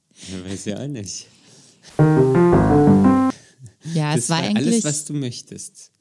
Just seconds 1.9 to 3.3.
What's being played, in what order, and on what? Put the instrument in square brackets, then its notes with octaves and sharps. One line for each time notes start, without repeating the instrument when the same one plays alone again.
[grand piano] D#3
C3
F3
G#1
D3
G2
C4